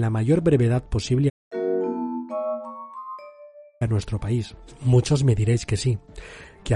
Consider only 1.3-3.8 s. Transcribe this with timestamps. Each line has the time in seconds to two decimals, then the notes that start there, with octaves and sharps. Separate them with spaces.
1.52 F#3 A#3 C#4 F#4 A#4 E5
1.81 B3 E4 A5
2.29 A#3 C5 D#5 G#5 C#6 E6
2.64 A#5 C#6
2.94 C6 D#6
3.19 D5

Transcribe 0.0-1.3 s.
la mayor brevedad posible